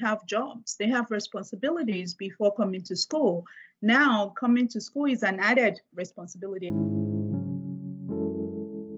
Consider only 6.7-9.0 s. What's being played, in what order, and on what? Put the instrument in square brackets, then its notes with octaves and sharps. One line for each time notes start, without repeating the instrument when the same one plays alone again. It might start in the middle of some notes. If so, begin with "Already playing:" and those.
Already playing: [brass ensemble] G#2 [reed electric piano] D#3 G#3 C#4 E4
[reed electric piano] C#3 F#3 C#4
[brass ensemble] F#2 [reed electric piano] E3 G#3 C#4 E4 A4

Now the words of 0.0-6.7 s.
have jobs, they have responsibilities before coming to school. Now, coming to school is an added responsibility.